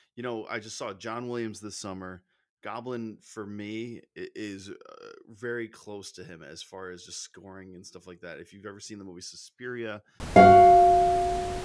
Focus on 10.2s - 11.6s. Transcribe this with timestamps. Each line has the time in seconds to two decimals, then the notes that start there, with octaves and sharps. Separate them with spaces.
10.36 F#4 F5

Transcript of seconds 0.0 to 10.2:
you know, I just saw John Williams this summer. Goblin for me is uh, very close to him as far as just scoring and stuff like that. If you've ever seen the movie Suspiria,